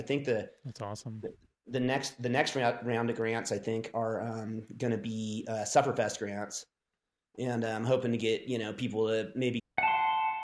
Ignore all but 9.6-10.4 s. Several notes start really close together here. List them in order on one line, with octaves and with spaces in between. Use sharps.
F#5 A5 C6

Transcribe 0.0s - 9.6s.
think the That's awesome. the next the next round, of grants I think are um, going to be uh, Sufferfest grants, and I'm hoping to get you know people to maybe